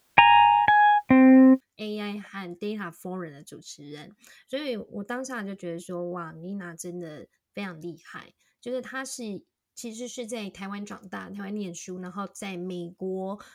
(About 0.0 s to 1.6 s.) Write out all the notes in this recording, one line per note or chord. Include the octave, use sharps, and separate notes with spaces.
G#5 A#5
G#5
C4